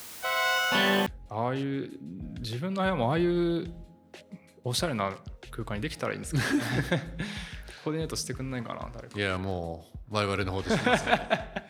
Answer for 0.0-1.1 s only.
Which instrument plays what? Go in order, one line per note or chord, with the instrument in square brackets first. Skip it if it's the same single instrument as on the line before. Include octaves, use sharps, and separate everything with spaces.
[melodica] C5 E5 [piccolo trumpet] F#5
[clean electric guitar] G3 B3 [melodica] C#5 A5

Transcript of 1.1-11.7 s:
ああいう自分の部屋もああいうおしゃれな空間にできたらいいんですけどね。コーディネートしてくんないかな誰か。いやもう我々の方でしますので